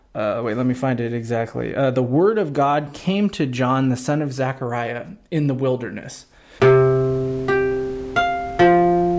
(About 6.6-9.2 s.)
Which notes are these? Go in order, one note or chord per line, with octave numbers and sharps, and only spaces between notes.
C3
G4
F5
F3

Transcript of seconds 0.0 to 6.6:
uh, wait, let me find it exactly. Uh, the word of God came to John, the son of Zechariah, in the wilderness.